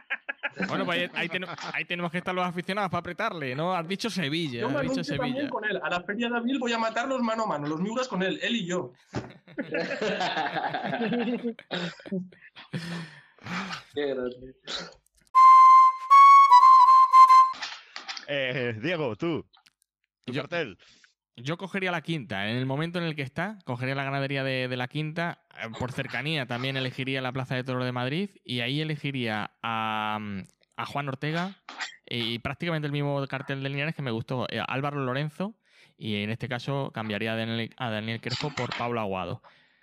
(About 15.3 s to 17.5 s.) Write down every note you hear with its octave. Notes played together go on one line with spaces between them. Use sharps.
C6
C#6
B5
C6
B5
C6
C6
C6